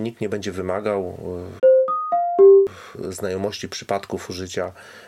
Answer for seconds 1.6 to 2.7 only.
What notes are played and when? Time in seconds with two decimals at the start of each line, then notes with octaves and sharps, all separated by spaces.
1.63 C5
1.88 D#6
2.12 F5
2.39 G4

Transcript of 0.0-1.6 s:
Nikt nie będzie wymagał